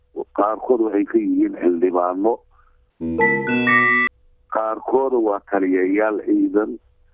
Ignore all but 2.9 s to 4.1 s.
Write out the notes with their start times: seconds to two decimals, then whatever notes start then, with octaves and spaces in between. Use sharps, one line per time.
3.00 E2
3.18 C#2 A#4 A5 B6
3.47 B2 F#6 E7
3.67 D6 A#6 B6 C#7